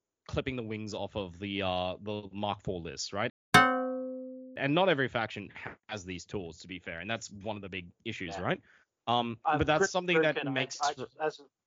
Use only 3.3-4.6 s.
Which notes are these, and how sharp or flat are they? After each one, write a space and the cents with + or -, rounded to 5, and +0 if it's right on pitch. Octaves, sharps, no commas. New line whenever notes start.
C4 -25 C#5 +0 F#5 -10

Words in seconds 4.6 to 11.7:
And not every faction has these tools, to be fair, and that's one of the big issues, Yeah. right? Um, Um, but that's Grim- something that I- makes I, just- as